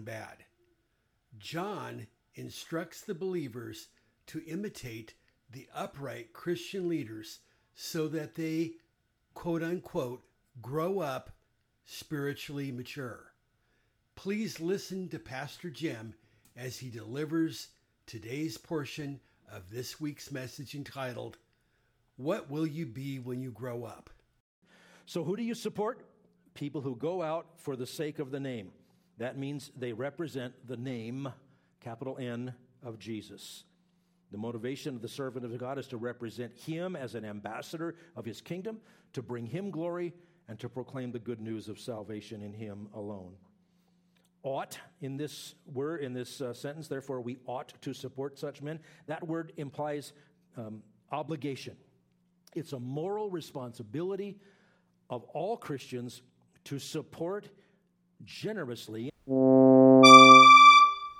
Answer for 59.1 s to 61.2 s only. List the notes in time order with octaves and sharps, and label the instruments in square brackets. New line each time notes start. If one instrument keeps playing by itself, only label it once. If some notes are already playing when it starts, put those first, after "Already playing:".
[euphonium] C3
[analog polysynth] D6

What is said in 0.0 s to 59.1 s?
bad. John instructs the believers to imitate the upright Christian leaders so that they, quote unquote, grow up spiritually mature. Please listen to Pastor Jim as he delivers today's portion of this week's message entitled, What Will You Be When You Grow Up? So, who do you support? People who go out for the sake of the name. That means they represent the name, capital N, of Jesus. The motivation of the servant of God is to represent him as an ambassador of his kingdom, to bring him glory, and to proclaim the good news of salvation in him alone. Ought in this word, in this uh, sentence, therefore, we ought to support such men. That word implies um, obligation. It's a moral responsibility of all Christians to support generously,